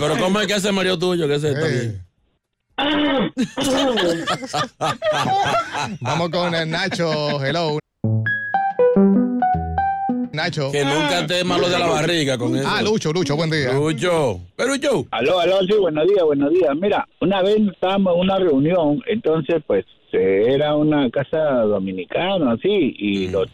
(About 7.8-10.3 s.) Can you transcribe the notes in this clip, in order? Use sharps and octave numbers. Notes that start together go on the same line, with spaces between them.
A2
G#6
G5
B4
G3
B3
F#5
E2
G5
B3